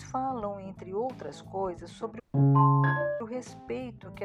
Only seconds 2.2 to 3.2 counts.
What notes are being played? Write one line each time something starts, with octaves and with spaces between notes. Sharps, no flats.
C#3
A5 C6
G#6
D5